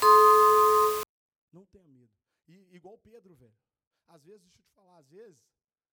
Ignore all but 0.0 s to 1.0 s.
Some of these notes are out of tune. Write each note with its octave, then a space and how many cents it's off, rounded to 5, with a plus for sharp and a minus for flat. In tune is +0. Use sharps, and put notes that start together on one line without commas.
A4 -40 C6 +0 D#6 +0